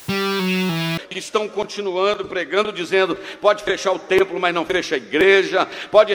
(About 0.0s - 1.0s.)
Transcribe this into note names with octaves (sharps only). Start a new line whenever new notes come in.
G3
F#3
E3